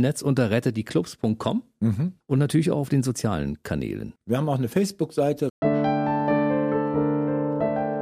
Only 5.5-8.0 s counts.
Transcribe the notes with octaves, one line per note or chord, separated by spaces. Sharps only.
D3 A3 D4 E5
G5
A5
D3 A3 D4 D5
C5
A4
D3 A3 D4 A#4
C5
D3 A3 D4 E5
G5